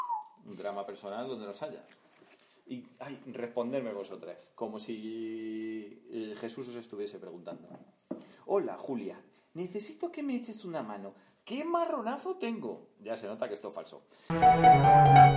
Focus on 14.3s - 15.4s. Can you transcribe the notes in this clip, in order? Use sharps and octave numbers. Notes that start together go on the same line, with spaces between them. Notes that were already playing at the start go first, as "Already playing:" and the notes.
Already playing: E3
F#5
F#5
C#3
D3 G5
C#3 G5
F#5